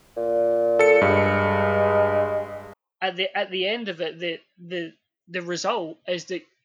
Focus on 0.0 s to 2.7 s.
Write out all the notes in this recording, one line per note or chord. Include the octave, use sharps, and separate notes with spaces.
A#2
A4 C#7
G2 G#3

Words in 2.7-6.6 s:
at the at the end of it, the the the result is that